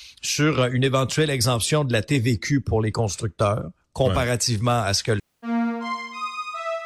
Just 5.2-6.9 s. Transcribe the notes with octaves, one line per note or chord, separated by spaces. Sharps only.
A#3
C6
D#6
E5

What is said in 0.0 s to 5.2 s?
sur une éventuelle exemption de la TVQ pour les constructeurs comparativement à ce que le